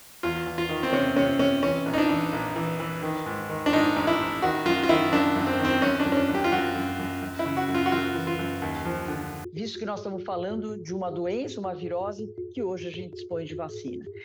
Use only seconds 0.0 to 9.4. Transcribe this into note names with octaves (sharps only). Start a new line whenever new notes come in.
E2 F4
E2
F4
D#3
C4
C3 C#4
C3 C#4
C3 C#4
E3 C#4
A#1
D#4
D4
E3
A#1
E3
E3
D#3
G#2
D#3
D4
G#2 D#4
A1
E4
A1
D#3 F#4
F#2 F4
F4
D#3 E4
F#2 D4
F#2
C4
D#3
C4
F#2 C#4
D4
F#2
C#4
D4
F#2
G4
F4
F#2 F#4
F#2
F#2
F#2
E4
C#3
F#4
F#2
F4
F#4
F#2 F4
E3
F4
F#2
D#2
F3
D3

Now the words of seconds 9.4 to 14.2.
Visto que nós estamos falando de uma doença, uma virose, que hoje a gente dispõe de vacina.